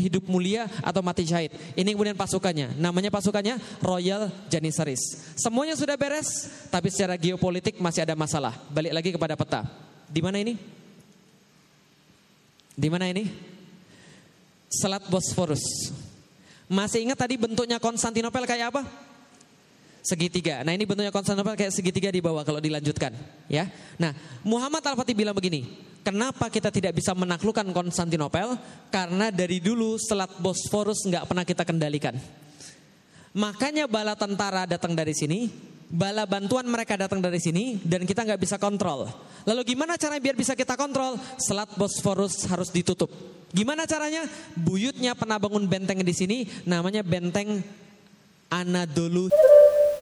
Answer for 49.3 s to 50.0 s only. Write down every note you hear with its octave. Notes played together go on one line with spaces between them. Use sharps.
D5
D#5
C5
D5